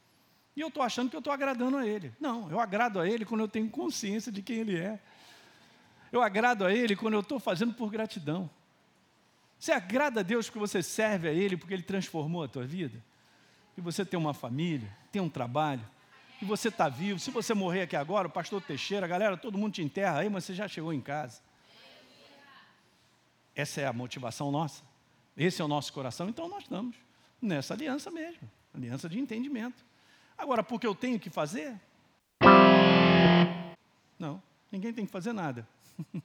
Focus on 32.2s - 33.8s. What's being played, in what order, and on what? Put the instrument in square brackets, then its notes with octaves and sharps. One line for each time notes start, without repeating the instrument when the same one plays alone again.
[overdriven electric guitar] F3 E5 [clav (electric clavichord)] G3 C4 F4